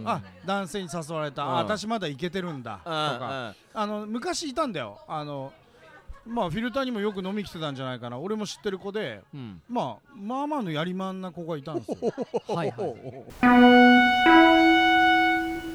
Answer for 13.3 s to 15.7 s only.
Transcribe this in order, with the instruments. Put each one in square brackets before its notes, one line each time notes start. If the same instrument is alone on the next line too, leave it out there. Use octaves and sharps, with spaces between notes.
[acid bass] B3 [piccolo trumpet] F#5
[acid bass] E4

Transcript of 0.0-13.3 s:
ん。あ男性に誘われた、うん。あ私まだいけてるんだ。とか、あの昔いたんだよ。あのまあフィルターにもよく飲み来てたんじゃないかな。俺も知ってる子でうん。うんまあまあまあのやりまんな子がいたんですよ。はいはい。